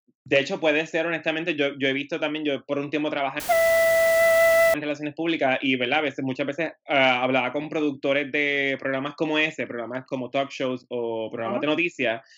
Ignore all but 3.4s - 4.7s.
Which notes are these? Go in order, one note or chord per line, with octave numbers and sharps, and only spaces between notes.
F5
E5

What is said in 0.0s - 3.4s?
de hecho, puede ser, honestamente, yo, yo he visto también, yo por un tiempo trabajé